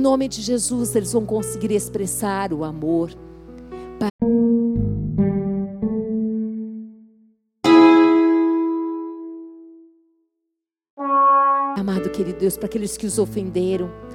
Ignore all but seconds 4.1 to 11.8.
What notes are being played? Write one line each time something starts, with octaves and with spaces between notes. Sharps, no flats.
A#3
G#1
G3
A3
E4 G#4
C#4